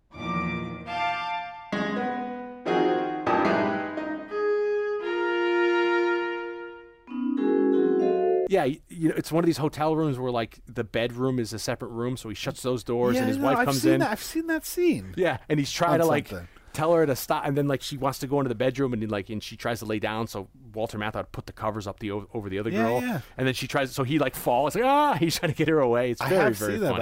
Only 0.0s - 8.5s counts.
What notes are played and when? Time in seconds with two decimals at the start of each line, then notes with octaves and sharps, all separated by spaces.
0.15 E2 A#2 D#3 F3 D6
0.87 F5 A5 D6 G6
1.72 G#3
1.96 B3
2.65 D#3 F3 C4 D#4 F#4 G#4
3.26 G2 A#2 D#4 G4 A5 D#6
3.45 G#3 D#4 E4 G4 B4
3.97 D#4
4.29 G#4
5.01 F4 A#4
7.07 B3 C#4 D#4
7.37 G#3 C#4 E4 F#4 G#4 A#4
7.72 F#3 C4 E4 F#4 G#4
7.99 F#4 A4 C5 D#5 F5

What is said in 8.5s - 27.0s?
Yeah, you know, it's one of these hotel rooms where like the bedroom is a separate room, so he shuts those doors Yeah, and his no, wife I've comes seen in. That. I've seen that scene. Yeah, and he's trying to like something. Tell her to stop, and then like she wants to go into the bedroom, and like and she tries to lay down, so Walter Matthau put the covers up the over the other Yeah, girl, yeah. and then she tries, so he like falls, like ah, he's trying to get her away. It's I very have very seen that, funny.